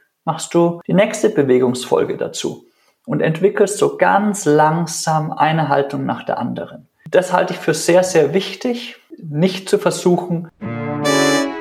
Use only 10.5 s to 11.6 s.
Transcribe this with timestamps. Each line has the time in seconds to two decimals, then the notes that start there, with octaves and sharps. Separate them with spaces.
10.62 A#2 D3
11.05 C#4 E4 F#4 G#4 D5